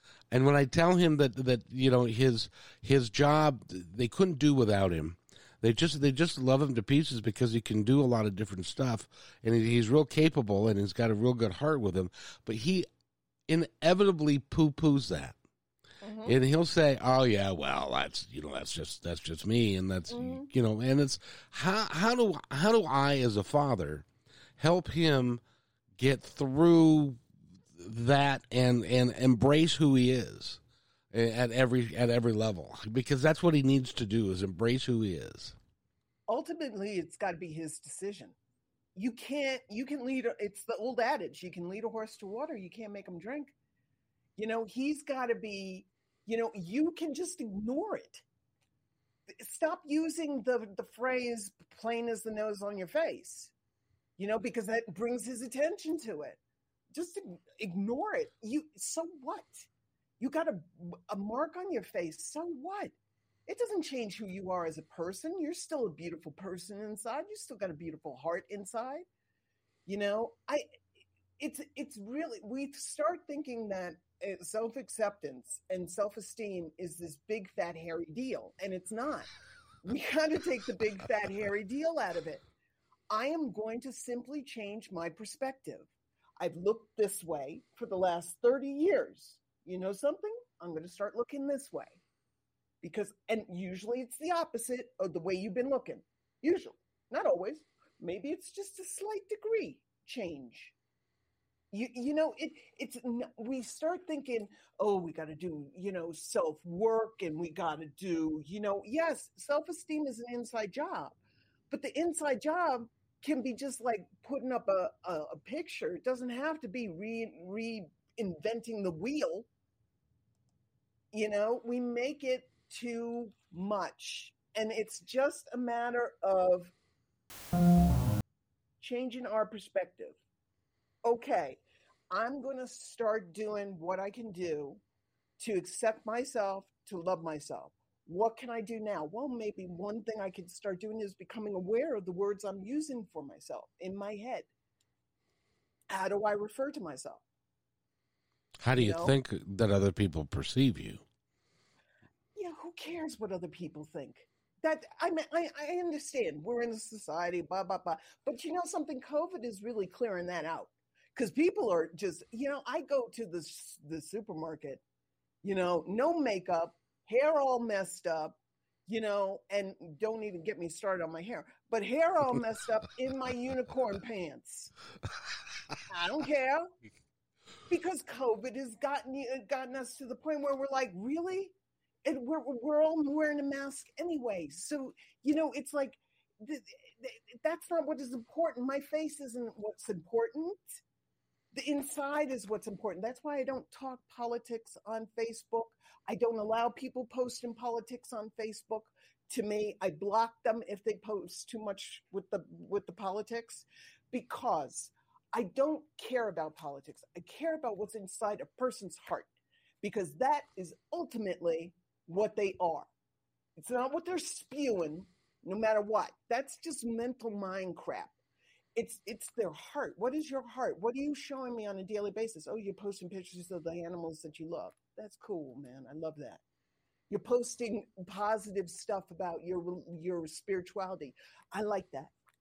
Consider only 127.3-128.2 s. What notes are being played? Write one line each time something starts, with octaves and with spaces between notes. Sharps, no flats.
F3
C#2
B2
G#2